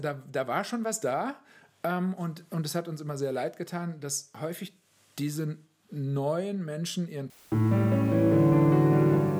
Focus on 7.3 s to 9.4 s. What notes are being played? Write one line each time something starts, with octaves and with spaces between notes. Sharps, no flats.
A2
G3
C#4
E3
D3
D4
F#4
G3
G2